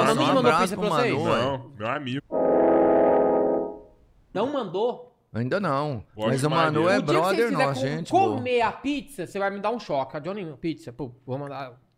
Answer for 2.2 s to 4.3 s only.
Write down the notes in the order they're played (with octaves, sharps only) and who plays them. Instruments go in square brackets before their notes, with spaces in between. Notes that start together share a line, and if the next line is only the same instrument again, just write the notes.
[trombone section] F#2 A2 E3 C4 D#4 G#4